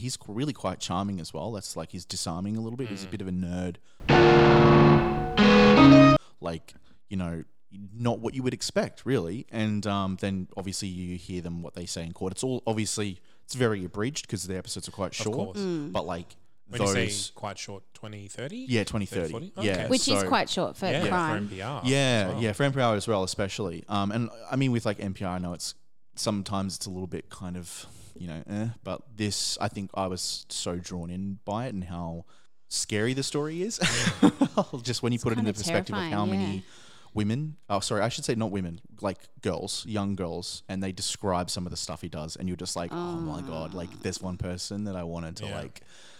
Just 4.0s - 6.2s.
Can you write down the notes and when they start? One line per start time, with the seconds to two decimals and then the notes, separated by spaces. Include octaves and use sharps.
4.10 D2 F4 A#4 F#5
5.39 G#3 B3
5.77 C#3 D#4 D#6
5.91 D#5